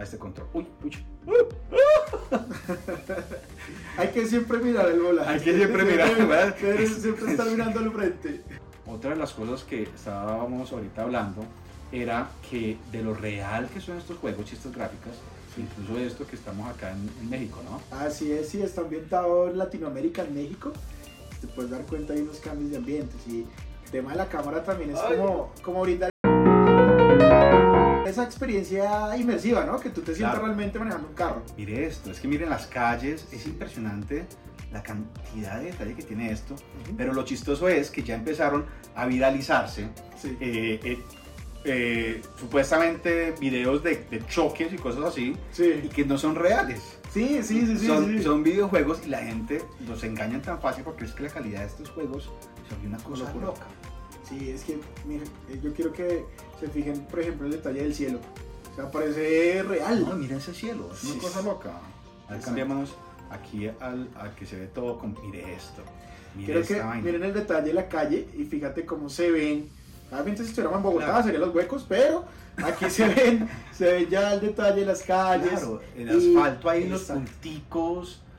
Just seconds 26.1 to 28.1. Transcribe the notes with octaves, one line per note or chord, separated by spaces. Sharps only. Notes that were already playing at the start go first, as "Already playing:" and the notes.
B1 A#4
F#3 G#4
B1 A#4
B4
B1 B4
A#4
C#3 B4
D#5
C#2 D#5
C#5
F#3 A#4
C#2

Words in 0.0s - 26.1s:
este control. Uy, uy, Hay que siempre mirar el volante. Hay que siempre mirar, ¿verdad? Pero siempre estar mirando al frente. Otra de las cosas que estábamos ahorita hablando era que de lo real que son estos juegos y estas gráficas, incluso esto que estamos acá en, en México, ¿no? Así es, sí, está ambientado en Latinoamérica, en México. te puedes dar cuenta de unos cambios de ambientes y el tema de la cámara también es Ay. como, como brindar